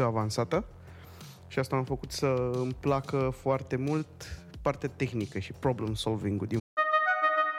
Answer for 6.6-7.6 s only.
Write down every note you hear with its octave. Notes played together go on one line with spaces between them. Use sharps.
D#5
D#5
F#5
D#5
D#5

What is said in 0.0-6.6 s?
avansată și asta m-a făcut să îmi placă foarte mult partea tehnică și problem solving-ul din